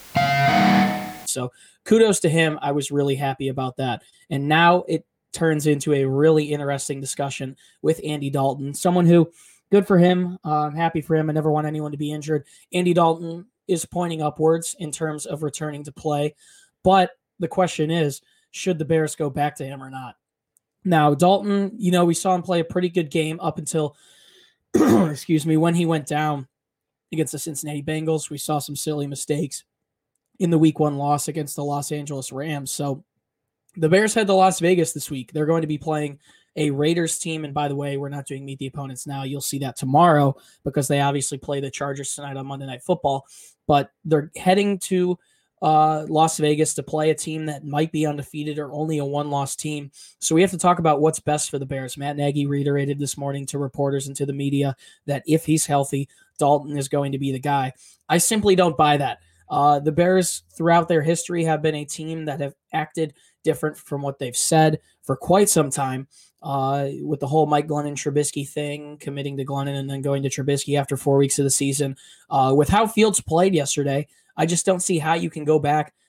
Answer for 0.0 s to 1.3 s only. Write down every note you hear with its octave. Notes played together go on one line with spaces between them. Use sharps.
C#3 F5
E3 G3 A#3 D#4 F#5